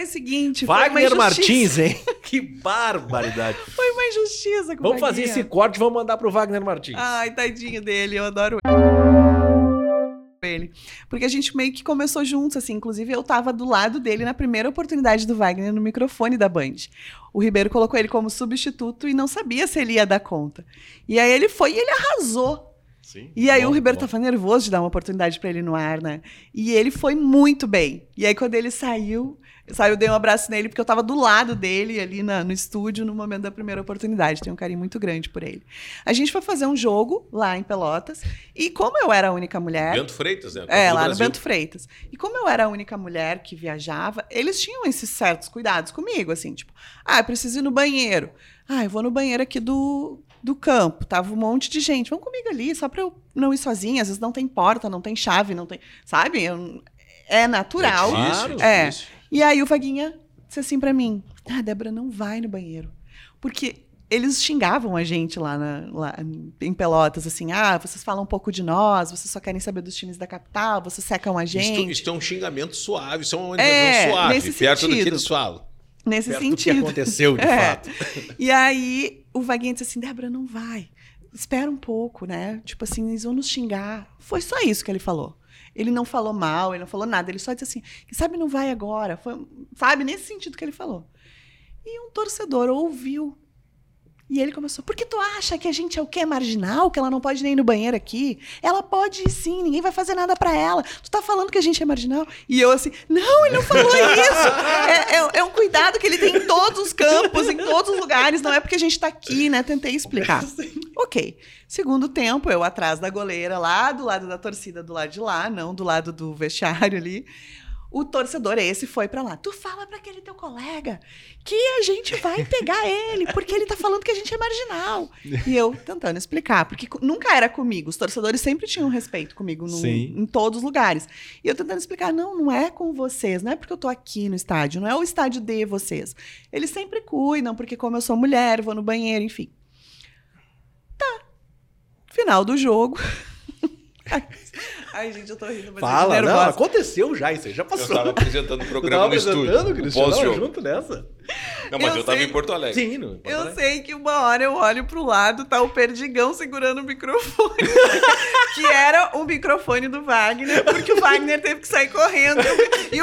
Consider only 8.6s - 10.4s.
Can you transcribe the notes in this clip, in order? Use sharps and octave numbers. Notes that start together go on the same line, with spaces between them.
E2 C4 D5